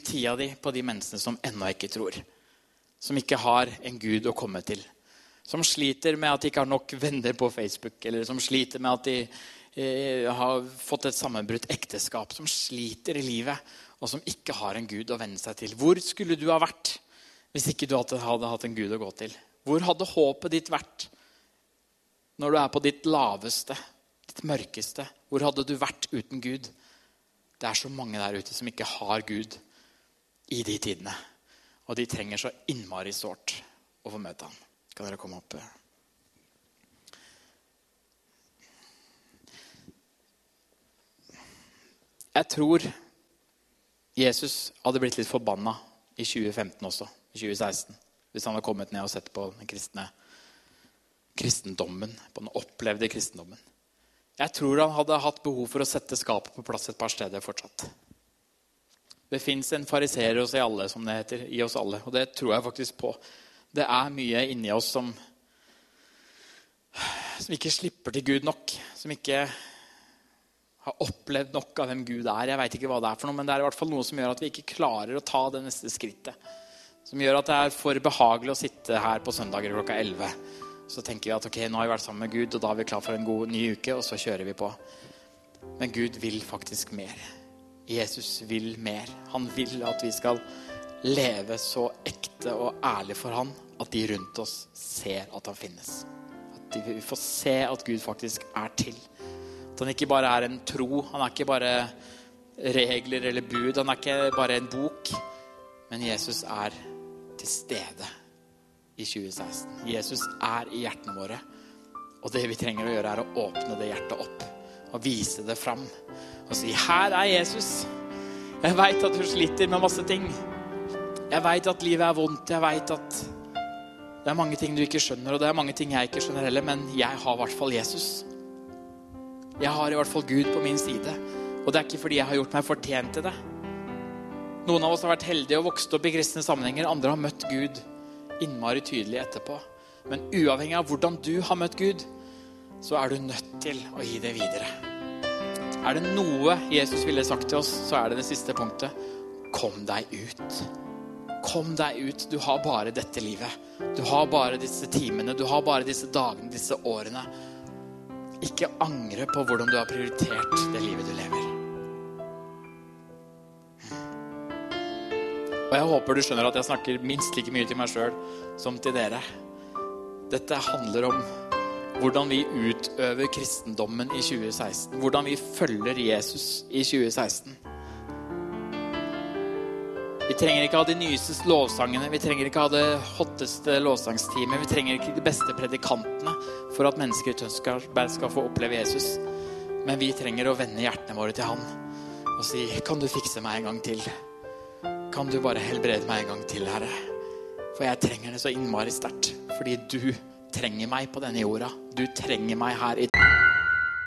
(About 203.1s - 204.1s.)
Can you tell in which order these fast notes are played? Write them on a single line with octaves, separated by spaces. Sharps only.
B6 C7 F6 F#6